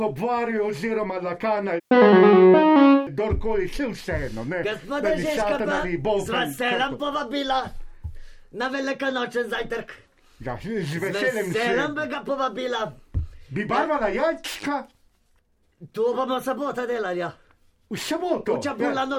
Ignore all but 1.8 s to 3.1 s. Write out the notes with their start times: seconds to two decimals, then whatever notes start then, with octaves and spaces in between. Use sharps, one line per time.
1.91 B3
2.02 G#3
2.12 F#3
2.23 G#3
2.33 F#3
2.54 D#4
2.76 C#4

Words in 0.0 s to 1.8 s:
obvari oziroma lakana,